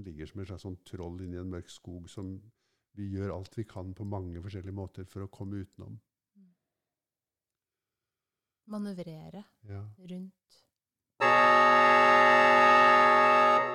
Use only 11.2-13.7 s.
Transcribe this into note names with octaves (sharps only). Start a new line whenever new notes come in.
B2 G#4 C#5 A5 A#5 E6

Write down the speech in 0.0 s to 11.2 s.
den ligger som en slags sånn troll inni en mørk skog som vi gjør alt vi kan på mange forskjellige måter for å komme utenom. Manøvrere Ja. rundt.